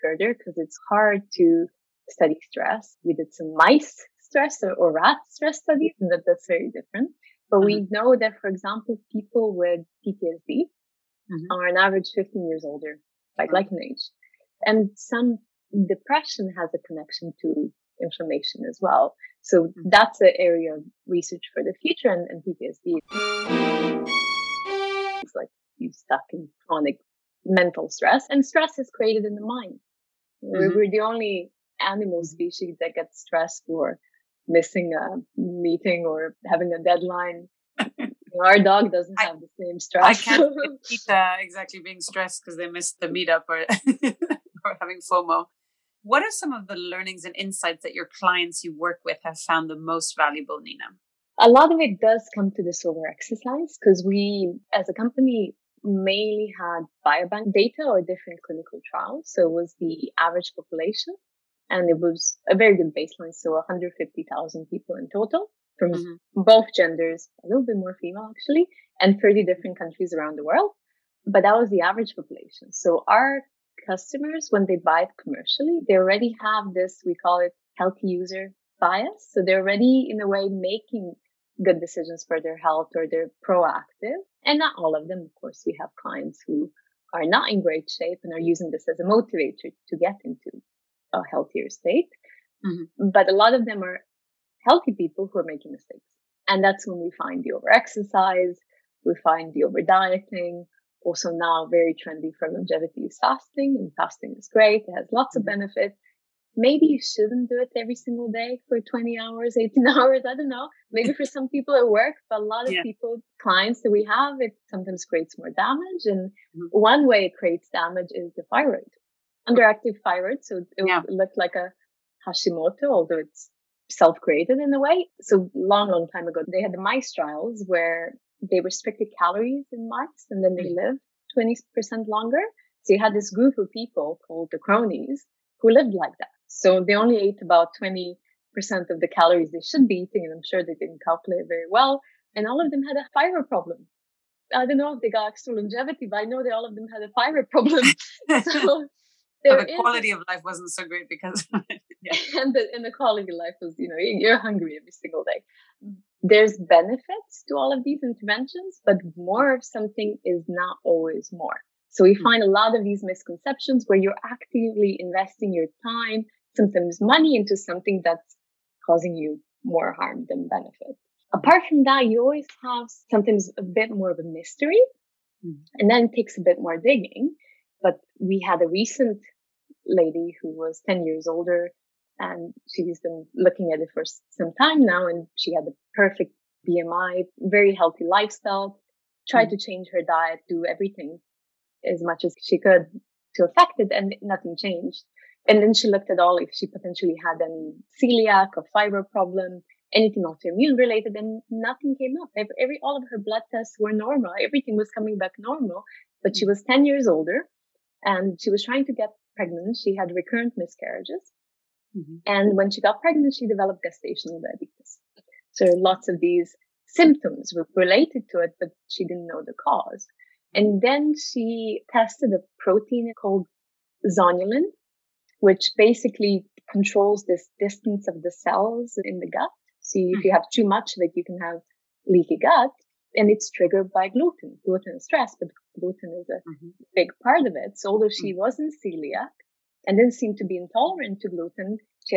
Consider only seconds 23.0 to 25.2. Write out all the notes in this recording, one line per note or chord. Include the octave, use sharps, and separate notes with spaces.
G#3 D6 F6
F3 A#3 B3 D#4 E4 G4
C#6
G4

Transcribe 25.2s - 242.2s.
is like you stuck in chronic mental stress and stress is created in the mind. Mm-hmm. We're the only animal species that gets stressed for missing a meeting or having a deadline. Our dog doesn't have the same stress. I can't uh, exactly being stressed because they missed the meetup or, or having FOMO. What are some of the learnings and insights that your clients you work with have found the most valuable, Nina? A lot of it does come to this over exercise because we, as a company, mainly had biobank data or different clinical trials. So it was the average population and it was a very good baseline. So 150,000 people in total from mm-hmm. both genders, a little bit more female actually, and 30 different countries around the world. But that was the average population. So our customers, when they buy it commercially, they already have this, we call it healthy user bias. So they're already in a way making good decisions for their health or they're proactive. And not all of them. Of course, we have clients who are not in great shape and are using this as a motivator to get into a healthier state. Mm-hmm. But a lot of them are healthy people who are making mistakes. And that's when we find the over exercise, we find the over dieting. Also now very trendy for longevity is fasting and fasting is great. It has lots of mm-hmm. benefits. Maybe you shouldn't do it every single day for 20 hours, 18 hours. I don't know. Maybe for some people it works, but a lot of yeah. people, clients that we have, it sometimes creates more damage. And mm-hmm. one way it creates damage is the thyroid, underactive thyroid. So it yeah. look like a Hashimoto, although it's self-created in a way. So long, long time ago, they had the mice trials where they restricted calories in mice and then they mm. lived 20% longer. So you had this group of people called the CRONies who lived like that. So they only ate about 20% of the calories they should be eating. And I'm sure they didn't calculate very well. And all of them had a thyroid problem. I don't know if they got extra longevity, but I know that all of them had a thyroid problem. so the quality of life wasn't so great because yeah. and the and the quality of life was you know you're hungry every single day there's benefits to all of these interventions but more of something is not always more so we mm-hmm. find a lot of these misconceptions where you're actively investing your time sometimes money into something that's causing you more harm than benefit apart from that you always have sometimes a bit more of a mystery mm-hmm. and then it takes a bit more digging but we had a recent lady who was 10 years older and she's been looking at it for some time now and she had the perfect BMI, very healthy lifestyle, tried mm-hmm. to change her diet, do everything as much as she could to affect it and nothing changed. And then she looked at all if she potentially had any celiac or fiber problem, anything autoimmune related, and nothing came up. Every, every all of her blood tests were normal. Everything was coming back normal, but she mm. was 10 years older and she was trying to get pregnant. She had recurrent miscarriages. Mm-hmm. And when she got pregnant, she developed gestational diabetes. So lots of these symptoms were related to it, but she didn't know the cause. And then she tested a protein called zonulin, which basically controls this distance of the cells in the gut. So if you mm-hmm. have too much of it, you can have leaky gut and it's triggered by gluten. Gluten stress, but gluten is a mm-hmm. big part of it. So although she mm-hmm. wasn't celiac and didn't seem to be intolerant to gluten, she